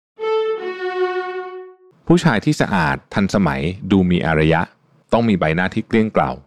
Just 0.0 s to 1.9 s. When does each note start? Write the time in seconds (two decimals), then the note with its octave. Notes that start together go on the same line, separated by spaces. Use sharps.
0.20 A4
0.59 F#4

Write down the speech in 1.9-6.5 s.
ผู้ชายที่สะอาดทันสมัยดูมีอารยะต้องมีใบหน้าที่เกลี้ยงเกล่า